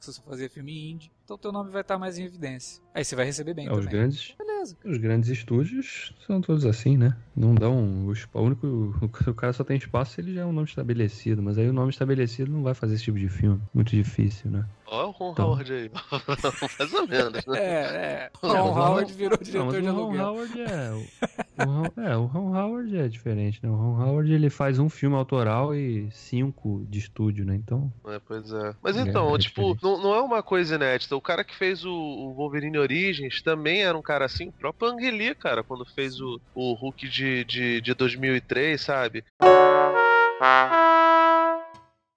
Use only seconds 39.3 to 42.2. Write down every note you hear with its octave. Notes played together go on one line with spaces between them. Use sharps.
D3 F#4 C#5
A#4
C3
E4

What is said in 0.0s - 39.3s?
que você só fazia filme indie. Então teu nome vai estar mais em evidência. Aí você vai receber bem é, também. Os grandes, Beleza. Os grandes estúdios são todos assim, né? Não dão. O, único. O cara só tem espaço se ele já é um nome estabelecido. Mas aí o nome estabelecido não vai fazer esse tipo de filme. Muito difícil, né? Olha o Ron então. Howard aí. Mais ou menos, né? É, é. O Ron Howard virou diretor não, de aluguel. O Ron Howard é. O, Ron, é, o Ron Howard é diferente, né? O Ron Howard ele faz um filme autoral e cinco de estúdio, né? Então. É, pois é. Mas então, é, é tipo, não, não, é uma coisa inédita. O cara que fez o, o, Wolverine Origins também era um cara assim, o próprio Angeli, cara, quando fez o, o Hulk de, de, de 2003, sabe?